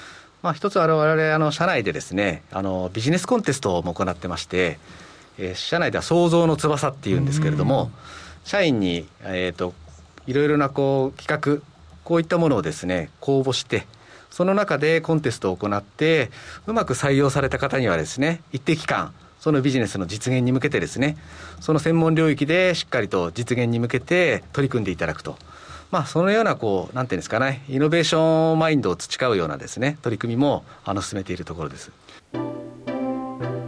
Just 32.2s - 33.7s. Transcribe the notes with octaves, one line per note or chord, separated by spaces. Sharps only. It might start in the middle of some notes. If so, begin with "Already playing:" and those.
B2 B3 D4 E4 G4 D5
B2 B3 C4 E4 G4 D5
B2 B3 E4 G4 D5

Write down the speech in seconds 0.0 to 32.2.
まあ、一つは我々あの社内でですねあのビジネスコンテストも行ってまして、えー、社内では創造の翼っていうんですけれども、社員に、えーと、いろいろなこう企画こういったものをですね公募してその中でコンテストを行ってうまく採用された方にはですね一定期間そのビジネスの実現に向けてですねその専門領域でしっかりと実現に向けて取り組んでいただくと。まあ、そのような、こう、なんていうんですかね、イノベーションマインドを培うようなですね、取り組みも、あの、進めているところです。